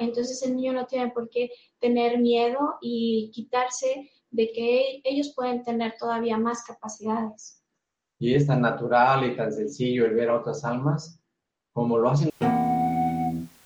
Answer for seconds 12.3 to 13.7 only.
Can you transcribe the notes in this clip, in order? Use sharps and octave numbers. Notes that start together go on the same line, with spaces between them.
E2 C3 A#3 F#5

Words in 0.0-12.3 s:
entonces el niño no tiene por qué tener miedo y quitarse de que ellos pueden tener todavía más capacidades. Y es tan natural y tan sencillo el ver a otras almas como lo hacen